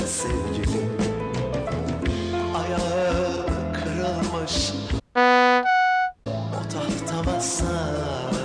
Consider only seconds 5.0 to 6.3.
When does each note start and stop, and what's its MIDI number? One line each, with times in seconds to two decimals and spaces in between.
5.16 5.59 59
5.64 6.06 78